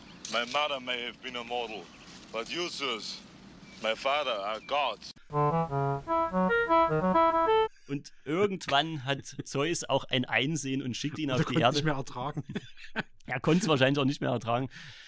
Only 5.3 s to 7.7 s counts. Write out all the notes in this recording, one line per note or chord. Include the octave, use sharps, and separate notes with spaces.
D3
E3
C#3
E4
F#3
A#4
E4
D#3
F#3
E4
E4
A4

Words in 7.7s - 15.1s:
Und irgendwann hat Zeus auch ein Einsehen und schickt ihn Der auf die konnte Erde. nicht mehr ertragen. Er konnte es wahrscheinlich auch nicht mehr ertragen.